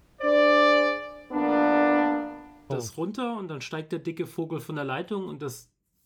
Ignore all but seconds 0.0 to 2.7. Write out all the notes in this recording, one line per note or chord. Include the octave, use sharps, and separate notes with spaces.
D4 G#4 C5 D5
A#1 A#3 B3 D4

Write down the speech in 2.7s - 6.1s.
geht das runter und dann steigt der dicke Vogel von der Leitung und das